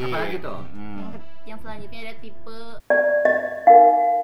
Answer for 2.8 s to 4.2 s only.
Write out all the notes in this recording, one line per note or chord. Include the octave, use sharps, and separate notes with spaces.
D5
D#5
D#4 A#4 F5